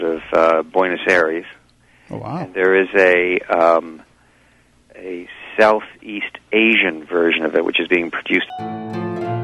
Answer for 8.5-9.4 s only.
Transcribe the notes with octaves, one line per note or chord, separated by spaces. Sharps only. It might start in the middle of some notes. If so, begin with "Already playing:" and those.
Already playing: F#5
A2 E3
A2 F3
E5
A#2 F3 F5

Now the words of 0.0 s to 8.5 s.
of uh, Buenos Aires. Oh wow! And there is a um, a Southeast Asian version of it, which is being produced